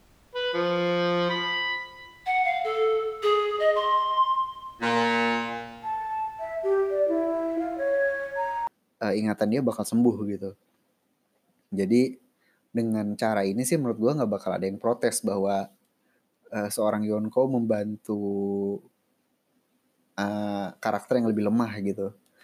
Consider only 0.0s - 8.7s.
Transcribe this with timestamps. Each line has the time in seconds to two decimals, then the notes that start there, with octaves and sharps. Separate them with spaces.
0.35 B4
0.54 F3
1.30 B5
2.26 F#5
2.45 F5
2.64 A4
3.23 G#4
3.59 D#5
3.76 C6
4.81 A#2
5.83 A5
6.40 E5
6.63 G4
6.91 D5
7.08 E4
7.59 F5
7.78 C#5
8.37 A#5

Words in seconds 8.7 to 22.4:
uh, ingatan dia bakal sembuh gitu. Jadi dengan cara ini sih menurut gue nggak bakal ada yang protes bahwa uh, seorang Yonko membantu uh, karakter yang lebih lemah gitu.